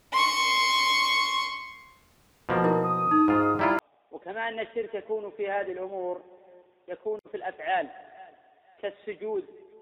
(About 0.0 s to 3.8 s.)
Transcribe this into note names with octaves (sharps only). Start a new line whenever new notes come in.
C6 C#6
B2 F3 A#3
E4 A#4
D#6
D#4
G#2 F4
G3 E4 F4 A#5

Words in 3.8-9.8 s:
وكما أن الشرك يكون في هذه الأمور يكون في الأفعال كالسجود